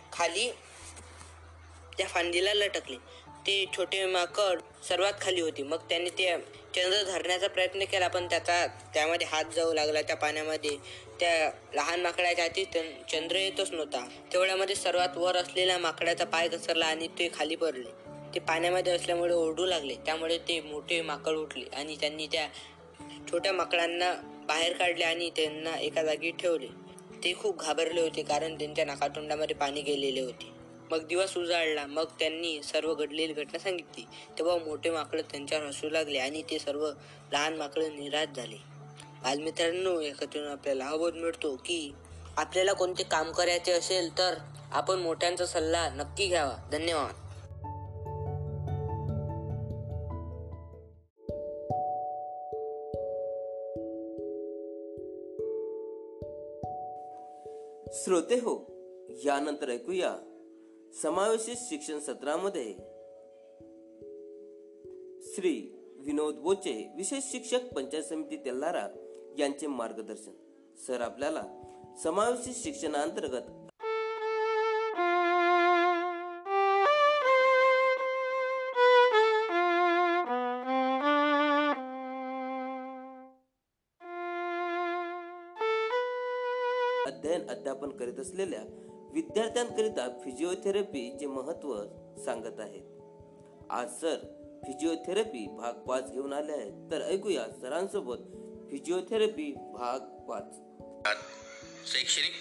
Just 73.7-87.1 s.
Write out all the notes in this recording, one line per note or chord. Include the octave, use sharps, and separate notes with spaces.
A4
A4
F4
G4
D5
C5
C5
B4
A4
F4
B3
C4
D4
C4
F4
A4
B4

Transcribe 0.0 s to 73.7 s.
खाली त्या फांदीला लटकले. ते छोटे माकड सर्वात खाली होती. मग त्याने ते चंद्र धरण्याचा प्रयत्न केला पण त्याचा त्यामध्ये हात जाऊ लागला. त्या पाण्यामध्ये त्या लहान माकडाच्या हाती चं- चंद्र येतच नव्हता. तेवढ्यामध्ये सर्वात वर असलेल्या माकडाचा पाय घसरला आणि ते खाली पडले. ते पाण्यामध्ये असल्यामुळे ओरडू लागले. त्यामुळे ते मोठे माकड उठले आणि त्यांनी त्या छोट्या माकडांना बाहेर काढले आणि त्यांना एका जागी ठेवले. ते खूप घाबरले होते कारण त्यांच्या नाकातोंडामध्ये पाणी गेलेले होते. मग दिवस उजाळला मग त्यांनी सर्व घडलेली घटना सांगितली. तेव्हा मोठे माकड त्यांच्यावर हसू लागले आणि ते सर्व लहान माकड निराश झाले. बालमित्रांनो याच्यातून आपल्याला हा बोध मिळतो की आपल्याला कोणते काम करायचे असेल तर आपण मोठ्यांचा सल्ला नक्की घ्यावा. धन्यवाद. श्रोते हो यानंतर ऐकूया समावेशित शिक्षण सत्रामध्ये श्री विनोद बोचे विशेष शिक्षक पंचायत समिती तेल्लारा यांचे मार्गदर्शन. सर आपल्याला समावेशित शिक्षणाअंतर्गत